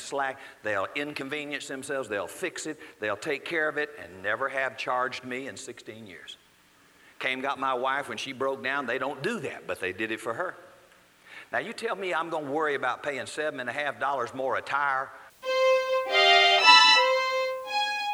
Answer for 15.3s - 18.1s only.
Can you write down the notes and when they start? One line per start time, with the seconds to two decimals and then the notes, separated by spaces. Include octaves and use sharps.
15.44 C5
16.09 G4 D#5 F5
16.61 A5 B5 E6
16.98 C5
17.69 G#5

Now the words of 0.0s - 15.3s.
slack. They'll inconvenience themselves, they'll fix it, they'll take care of it, and never have charged me in 16 years. Came, got my wife when she broke down. They don't do that, but they did it for her. Now, you tell me I'm going to worry about paying seven and a half dollars more a tire.